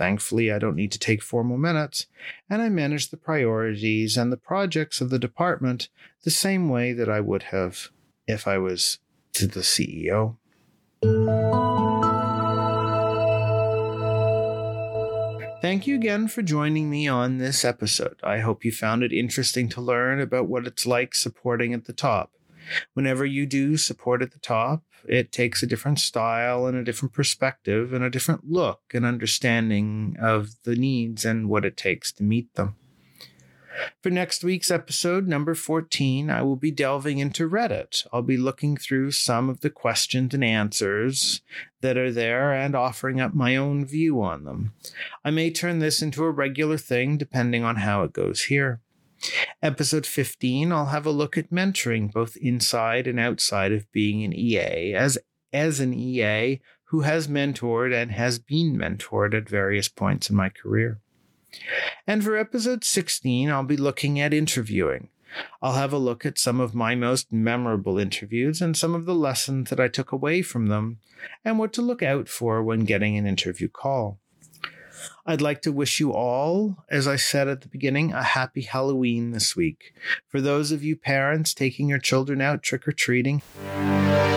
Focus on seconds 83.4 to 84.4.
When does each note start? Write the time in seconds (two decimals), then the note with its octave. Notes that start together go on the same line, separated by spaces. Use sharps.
83.53 G2 D3 G3
83.85 A#4 D5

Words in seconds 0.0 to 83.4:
thankfully I don't need to take formal minutes, and I manage the priorities and the projects of the department the same way that I would have if I was to the CEO. Thank you again for joining me on this episode. I hope you found it interesting to learn about what it's like supporting at the top. Whenever you do support at the top, it takes a different style and a different perspective and a different look and understanding of the needs and what it takes to meet them. For next week's episode, number 14, I will be delving into Reddit. I'll be looking through some of the questions and answers that are there and offering up my own view on them. I may turn this into a regular thing depending on how it goes here. Episode 15, I'll have a look at mentoring both inside and outside of being an EA. As, as an EA who has mentored and has been mentored at various points in my career. And for episode 16, I'll be looking at interviewing. I'll have a look at some of my most memorable interviews and some of the lessons that I took away from them, and what to look out for when getting an interview call. I'd like to wish you all, as I said at the beginning, a happy Halloween this week. For those of you parents taking your children out trick or treating,